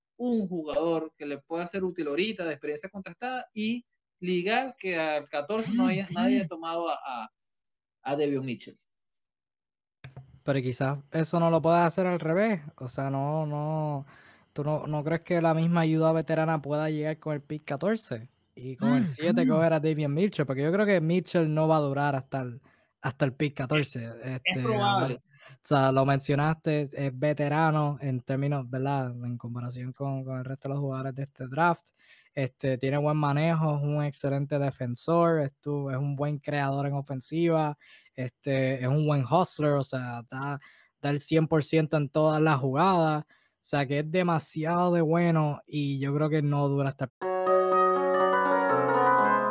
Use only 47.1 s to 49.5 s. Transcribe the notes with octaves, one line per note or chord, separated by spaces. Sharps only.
F#3 C#5
F#3 D#5
F#3 D#5
C#4
D5
F#3
B4
C#4
A#4
C3 A4
A#4
B3
B4
G#3
C5